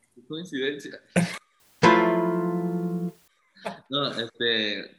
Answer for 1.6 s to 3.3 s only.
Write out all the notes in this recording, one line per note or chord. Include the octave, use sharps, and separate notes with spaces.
F3 F#3 A3 E4 F4 B4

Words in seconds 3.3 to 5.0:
No, este.